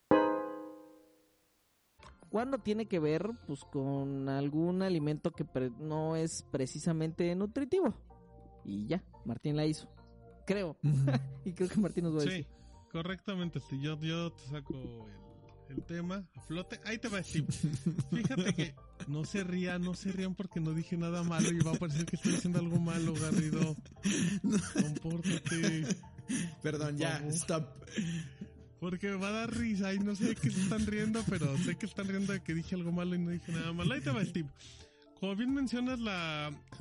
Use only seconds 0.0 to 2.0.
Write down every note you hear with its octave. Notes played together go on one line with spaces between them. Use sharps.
D#4 G#4 B4 C5 G#5 B5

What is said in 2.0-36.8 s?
cuando tiene que ver pues con algún alimento que no es precisamente nutritivo. Y ya, Martín la hizo. Creo. y creo que Martín nos va a decir. Sí, correctamente. Si yo, yo te saco el, tema a flote. Ahí te va a decir. Fíjate que no se rían, no se rían porque no dije nada malo y va a parecer que estoy diciendo algo malo, Garrido. Compórtate. Perdón, ya, stop. Porque me va a dar risa y no sé de qué se están riendo, pero sé que están riendo de que dije algo malo y no dije nada malo. Ahí te va, Steve. Como bien mencionas, la